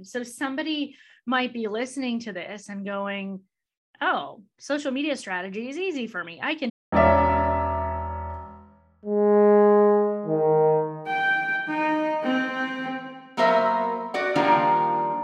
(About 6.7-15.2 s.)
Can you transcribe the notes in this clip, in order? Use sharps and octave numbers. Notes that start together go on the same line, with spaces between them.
E1 C#4 D5 E5
G#3
D#3
G5
D#4
C4
F#3 A#3 B3 A#4 C5 E5
F#4 D5 F#5
D#3 F3 G3 A#3 D4 F4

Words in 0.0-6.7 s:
So somebody might be listening to this and going, oh, social media strategy is easy for me. I can